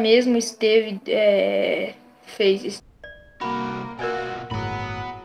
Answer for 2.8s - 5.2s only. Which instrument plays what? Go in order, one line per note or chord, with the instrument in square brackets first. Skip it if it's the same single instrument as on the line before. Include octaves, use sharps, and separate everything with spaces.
[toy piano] D5
[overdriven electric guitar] C2 F#4 [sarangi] A#3 [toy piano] B5
[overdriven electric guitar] B2 F4 [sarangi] F#4 [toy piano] A#4 D5 G#5
[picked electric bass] G1 A2 [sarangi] F#3 [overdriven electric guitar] B3 B5 [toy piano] E4 G#4